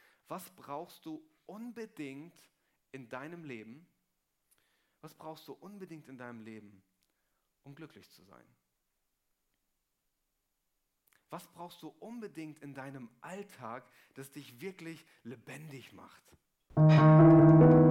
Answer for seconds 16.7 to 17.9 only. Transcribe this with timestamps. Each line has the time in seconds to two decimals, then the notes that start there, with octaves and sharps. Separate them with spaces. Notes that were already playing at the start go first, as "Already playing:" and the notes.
16.77 D#3
16.98 D#3
17.19 E4
17.39 D#3
17.61 B3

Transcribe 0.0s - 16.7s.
Was brauchst du unbedingt in deinem Leben? Was brauchst du unbedingt in deinem Leben, um glücklich zu sein? Was brauchst du unbedingt in deinem Alltag, das dich wirklich lebendig macht?